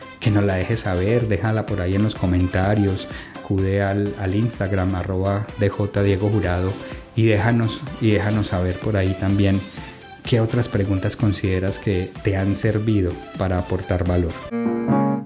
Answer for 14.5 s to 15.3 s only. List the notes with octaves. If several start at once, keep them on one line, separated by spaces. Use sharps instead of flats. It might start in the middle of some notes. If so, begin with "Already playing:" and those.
Already playing: A#2 A#3
C#2
C#3 G#3 C#4